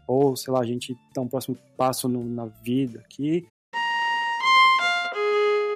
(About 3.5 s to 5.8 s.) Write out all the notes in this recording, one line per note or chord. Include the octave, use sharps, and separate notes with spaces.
A#5
C6
F5
G#4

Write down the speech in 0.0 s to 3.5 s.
Ou, sei lá, a gente dá um próximo passo no- na vida aqui.